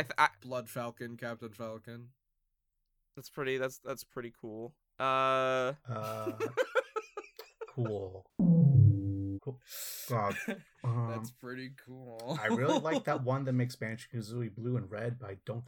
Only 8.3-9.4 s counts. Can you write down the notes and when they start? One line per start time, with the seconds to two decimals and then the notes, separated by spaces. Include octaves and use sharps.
8.39 F3
8.49 E3
8.61 C#3
8.74 G#2
8.87 G2